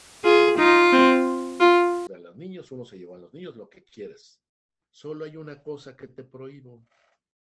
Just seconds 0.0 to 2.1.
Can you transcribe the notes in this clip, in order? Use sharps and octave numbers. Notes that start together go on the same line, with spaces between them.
F4 G#4
D#4 F4
C4
F4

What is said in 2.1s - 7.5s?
ve a los niños, uno se lleva a los niños, lo que quieras. Solo hay una cosa que te prohíbo.